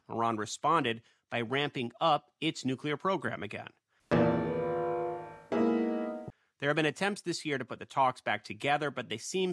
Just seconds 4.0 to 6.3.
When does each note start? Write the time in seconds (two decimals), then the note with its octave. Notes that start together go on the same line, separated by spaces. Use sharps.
4.11 G#1 E2 A#2 D#3 E3 D5
4.46 F4 B4
5.52 G#3 A#3 B3 D#4 E4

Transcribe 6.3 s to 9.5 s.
There have been attempts this year to put the talks back together, but they seem